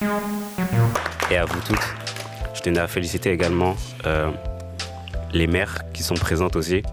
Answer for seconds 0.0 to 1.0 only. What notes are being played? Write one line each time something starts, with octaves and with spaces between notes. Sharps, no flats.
G#3
F#3
A#2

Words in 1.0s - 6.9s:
et à vous toutes. Je tenais à féliciter également euh, les mères qui sont présentes aussi.